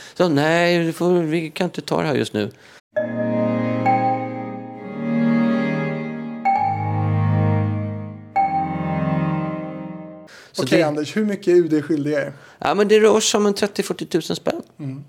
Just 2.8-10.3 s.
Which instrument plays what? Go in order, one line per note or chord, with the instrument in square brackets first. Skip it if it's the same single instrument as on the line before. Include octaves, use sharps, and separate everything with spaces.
[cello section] A#2 G3 C4 D#4 G#4 [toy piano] D#5
[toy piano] G5
[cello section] D#3 G3 A#3 C#4 G#4
[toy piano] G5
[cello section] G#2 D#3 A#3 [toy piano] G#5
[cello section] F2 D#3 G3 C4 D#4 [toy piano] G5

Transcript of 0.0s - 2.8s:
Så nej, vi kan inte ta det här just nu.